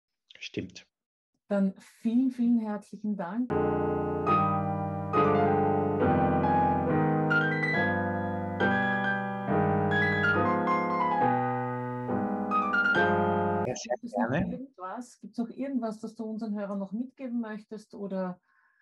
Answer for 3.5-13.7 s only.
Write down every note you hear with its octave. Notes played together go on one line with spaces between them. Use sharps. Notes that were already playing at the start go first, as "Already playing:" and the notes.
Already playing: F2 D3 G#3
G2 D#3 G3 D#6
G2 D3 F3 G#3 D#6
D6
F5
G5
F2 C3 D#3 G3 B3
G#5
G#2 D#3 B3
F6
G6
B6
B6
G2 F3 B3 G#6
B2 G3 B3 G6
G#6
G#6
G#6
G6
G2 D#3 G#3
G#6
B6
G#6
F6
G#2 F3 B3 D#6
C6
C6
C6
B5
G#5
B2 B3 G5
G#2 G3 B3
D#6
D6
F6
F6
G2 F3 G#3 G6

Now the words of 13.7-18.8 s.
Ja, Gibt es noch irgendwas? Gibt es noch irgendwas, das du unseren Hörern noch mitgeben möchtest oder,